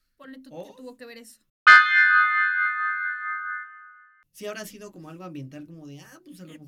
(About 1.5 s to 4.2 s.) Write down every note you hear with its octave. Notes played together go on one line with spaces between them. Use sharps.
D#6 F#6 G6 A6 C7